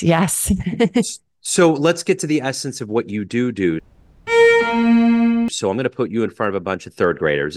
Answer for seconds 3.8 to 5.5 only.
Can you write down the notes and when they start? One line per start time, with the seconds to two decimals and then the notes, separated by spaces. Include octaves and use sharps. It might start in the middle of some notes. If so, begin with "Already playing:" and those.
4.29 A#4
4.64 A#3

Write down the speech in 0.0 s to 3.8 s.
Yes. so let's get to the essence of what you do do.